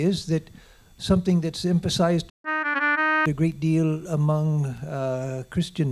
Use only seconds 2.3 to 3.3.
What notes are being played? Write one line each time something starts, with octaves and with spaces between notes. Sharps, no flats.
D#4
D4
C#4
D4
D#4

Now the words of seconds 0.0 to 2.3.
is that something that's emphasized